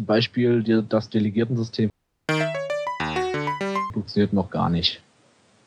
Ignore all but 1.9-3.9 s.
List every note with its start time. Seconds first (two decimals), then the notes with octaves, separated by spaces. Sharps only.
2.29 D#3
2.41 E5
2.55 C#5
2.70 D5
2.87 B5
3.00 D#2
3.16 F#4
3.34 D3
3.47 B5
3.61 G3
3.76 C6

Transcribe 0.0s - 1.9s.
Beispiel die, das Delegiertensystem